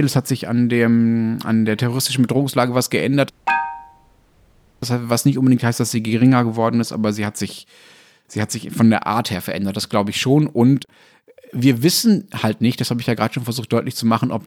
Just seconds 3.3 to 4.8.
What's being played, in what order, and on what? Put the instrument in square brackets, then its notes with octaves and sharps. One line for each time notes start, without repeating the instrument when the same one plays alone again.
[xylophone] G5 A#5 D#6 G6 G#6 D#7